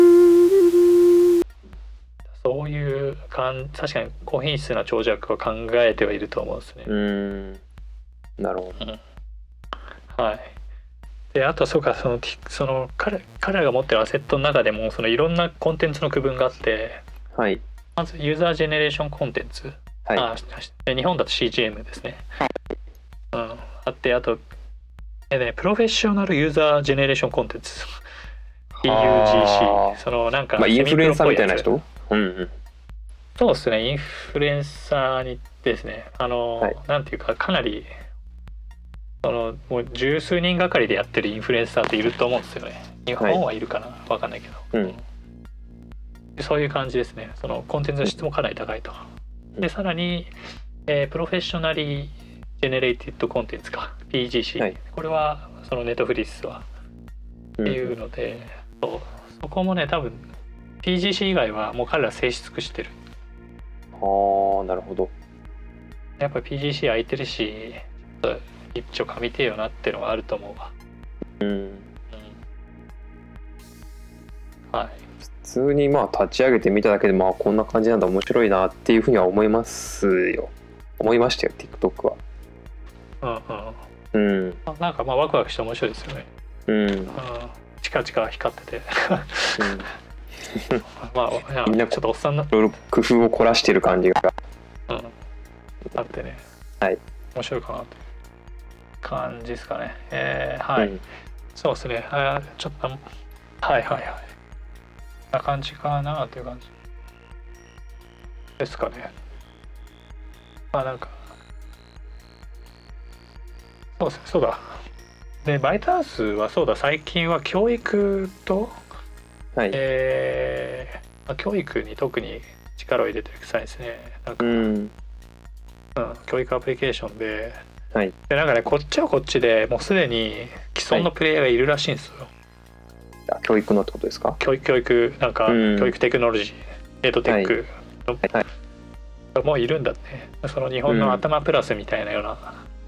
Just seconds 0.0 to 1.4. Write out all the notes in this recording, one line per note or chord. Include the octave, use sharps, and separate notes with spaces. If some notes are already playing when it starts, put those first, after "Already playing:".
Already playing: F4
G4
F4
F4